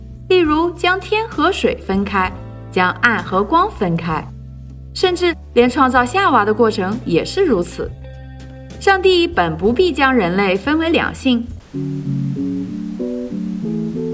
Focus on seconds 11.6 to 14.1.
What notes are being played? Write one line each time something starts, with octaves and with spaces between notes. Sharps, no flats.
D3 F#3 C#4 F#4
C#3 F#3 A3 C#4
A2 F#3 C#4 G#4
F#3 A3 D4
B3 F#4 B4 D5
F#3 A3 D4
E3 A3 E4 G#4
E3 B3 F#4 A4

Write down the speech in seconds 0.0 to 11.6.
例如将天和水分开。将暗和光分开，甚至连创造夏娃的过程也是如此。上帝本不必将人类分为两性，